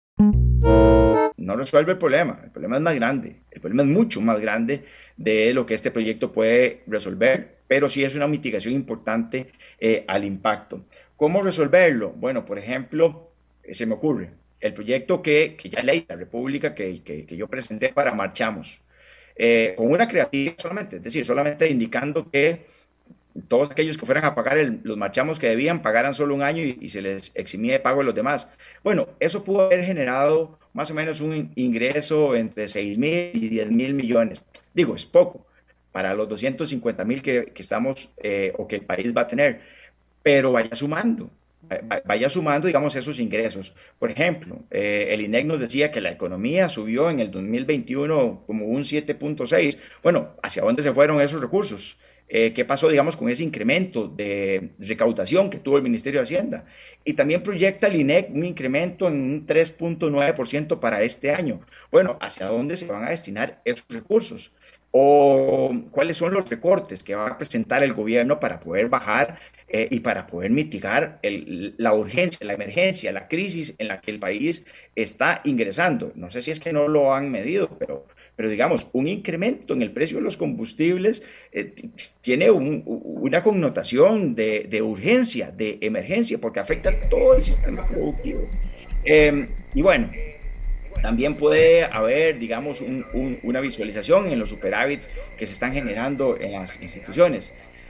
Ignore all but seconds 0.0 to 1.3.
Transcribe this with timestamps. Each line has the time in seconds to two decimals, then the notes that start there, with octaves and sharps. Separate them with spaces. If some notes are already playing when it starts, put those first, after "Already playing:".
0.19 G#3
0.33 B1
0.64 A2 A#4
1.13 D#4 A4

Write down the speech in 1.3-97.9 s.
No resuelve el problema, el problema es más grande, el problema es mucho más grande de lo que este proyecto puede resolver, pero sí es una mitigación importante al impacto. ¿Cómo resolverlo? Bueno, por ejemplo, eh, se me ocurre el proyecto que, que ya ley la República que, que, yo presenté para Marchamos, eh, con una creatividad solamente, es decir, solamente indicando que todos aquellos que fueran a pagar los marchamos que debían pagaran solo un año y, se les eximía de pago de los demás. Bueno, eso pudo haber generado más o menos un ingreso entre 6 mil y 10 mil millones. Digo, es poco para los 250 mil que, estamos eh, o que el país va a tener pero vaya sumando, vaya sumando, digamos, esos ingresos. Por ejemplo, eh, el INEC nos decía que la economía subió en el 2021 como un 7.6. Bueno, ¿hacia dónde se fueron esos recursos? Eh, qué pasó, digamos, con ese incremento de recaudación que tuvo el Ministerio de Hacienda. Y también proyecta el INEC un incremento en un 3.9% para este año. Bueno, ¿hacia dónde se van a destinar esos recursos? ¿O cuáles son los recortes que va a presentar el gobierno para poder bajar eh, y para poder mitigar la urgencia, la emergencia, la crisis en la que el país está ingresando? No sé si es que no lo han medido, pero pero digamos, un incremento en el precio de los combustibles eh, tiene una connotación de, urgencia, de emergencia, porque afecta a todo el sistema productivo. Em, y bueno, también puede haber, digamos, una visualización en los superávits que se están generando en las instituciones.